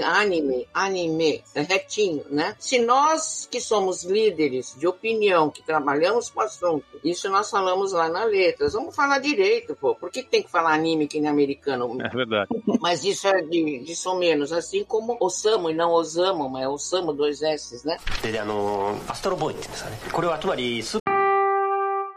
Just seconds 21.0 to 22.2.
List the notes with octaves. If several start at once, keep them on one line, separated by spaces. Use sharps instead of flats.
G4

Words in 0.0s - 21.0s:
anime, anime, é retinho, né? Se nós que somos líderes de opinião, que trabalhamos com o assunto, isso nós falamos lá na letras, vamos falar direito, pô. Por que tem que falar anime que nem americano? É verdade. Mas isso é de, de som menos, assim como Osamu, e não Osamu, mas é Osamu, dois S, né? Ele é no Astro Boy, sabe?